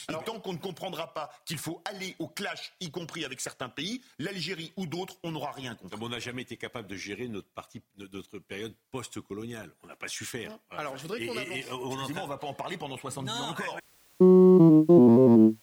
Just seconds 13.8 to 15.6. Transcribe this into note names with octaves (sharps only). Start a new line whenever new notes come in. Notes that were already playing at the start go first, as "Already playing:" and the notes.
F#3
E3
D#3
F3
B2
A#2
C3
A#2
A2